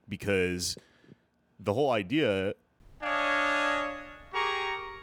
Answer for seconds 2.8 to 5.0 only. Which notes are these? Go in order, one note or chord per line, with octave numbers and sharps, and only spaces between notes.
D4 C#5 D#5 F5 G#5
G4 G#4 A#4 A#5 C#6